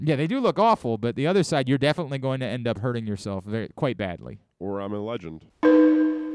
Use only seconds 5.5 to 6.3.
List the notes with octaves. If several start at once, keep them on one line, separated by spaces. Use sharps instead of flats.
D#4 B4